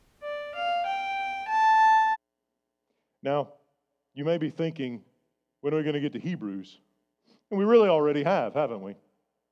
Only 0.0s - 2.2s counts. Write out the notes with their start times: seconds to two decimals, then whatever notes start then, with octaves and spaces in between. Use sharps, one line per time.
0.22 D5
0.54 F5
0.86 G5
1.48 A5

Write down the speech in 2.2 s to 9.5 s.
Now, you may be thinking, when are we going to get to Hebrews? And we really already have, haven't we?